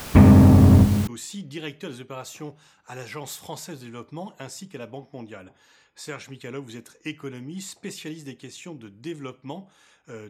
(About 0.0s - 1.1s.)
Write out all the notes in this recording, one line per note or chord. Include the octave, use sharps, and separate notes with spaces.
F1 G2 G#3 C4